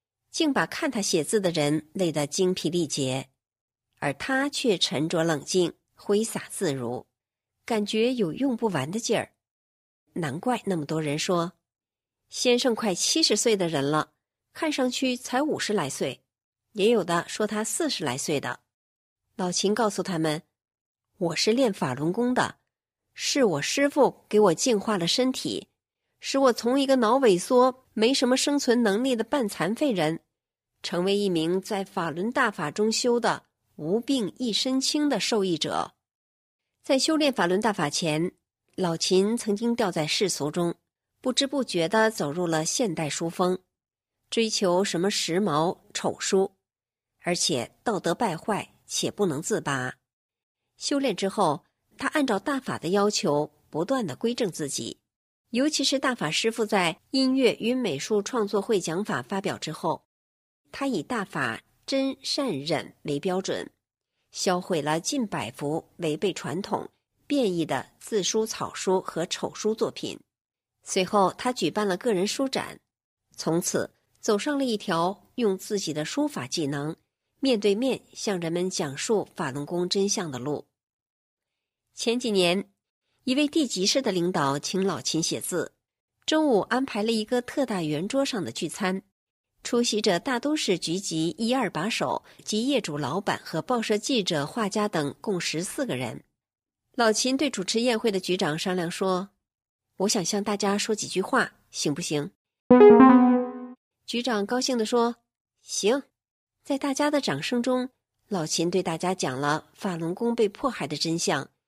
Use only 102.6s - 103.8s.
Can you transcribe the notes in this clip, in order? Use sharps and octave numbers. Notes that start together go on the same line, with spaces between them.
B3
G#4
A#3
C4
B3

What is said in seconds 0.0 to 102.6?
竟把看他写字的人累得精疲力竭，而他却沉着冷静、挥洒自如。感觉有用不完的劲儿。难怪那么多人说，先生快七十岁的人了，看上去才五十来岁，也有的说他四十来岁的。老秦告诉他们：“我是练法轮功的，是我师父给我净化了身体，使我从一个脑萎缩、没什么生存能力的半残废人，成为一名在法轮大法中修的无病一身轻的受益者。”在修炼法轮大法前，老秦曾经掉在世俗中，不知不觉地走入了现代书风，追求什么时髦丑书，而且道德败坏且不能自拔。修炼之后，他按照大法的要求，不断地归正自己。尤其是大法师父在音乐与美术创作会讲法发表之后，他以大法真善忍为标准。销毁了近百幅违背传统、变异的字书、草书和丑书作品。随后，他举办了个人书展，从此走上了一条用自己的书法技能，面对面向人们讲述法轮功真相的路。前几年，一位地级市的领导请老秦写字，中午安排了一个特大圆桌上的聚餐。出席者大都是局级一二把手及业主、老板和报社记者、画家等，共十四个人。老秦对主持宴会的局长商量说：“我想向大家说几句话，行不行？”